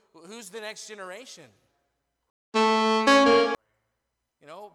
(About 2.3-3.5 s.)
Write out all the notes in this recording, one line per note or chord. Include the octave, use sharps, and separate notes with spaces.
A3
C#4
A#3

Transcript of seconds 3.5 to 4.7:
You know,